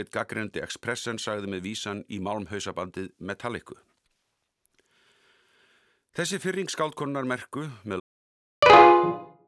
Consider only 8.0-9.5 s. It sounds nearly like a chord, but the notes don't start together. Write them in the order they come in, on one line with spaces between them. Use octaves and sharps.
D5 B4 G#4 F4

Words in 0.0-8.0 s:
eitt gaggrendi Expressen sagði með vísan í málmhausabandið Metallicu. Þessi fyrring skáldkonunar merku með